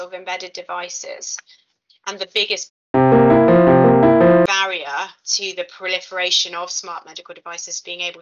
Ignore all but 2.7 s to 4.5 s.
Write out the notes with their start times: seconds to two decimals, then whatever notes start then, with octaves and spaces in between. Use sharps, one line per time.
2.94 C3
3.12 A#3
3.30 E4
3.48 F3
3.67 C3
3.84 A#3
4.03 E4
4.20 F3